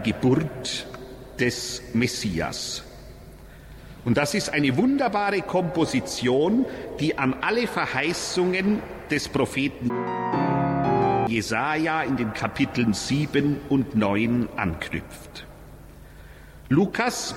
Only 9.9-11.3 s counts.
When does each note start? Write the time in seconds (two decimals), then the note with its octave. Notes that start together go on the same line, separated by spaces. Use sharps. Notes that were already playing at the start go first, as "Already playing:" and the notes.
Already playing: B2 F#3 A#3 B5
10.07 A#5
10.32 C#2 C#3 F3 A5
10.84 A#2 G3 C4 G#5
11.02 G5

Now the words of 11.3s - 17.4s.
Jesaja in den Kapiteln 7 und 9 anknüpft. Lukas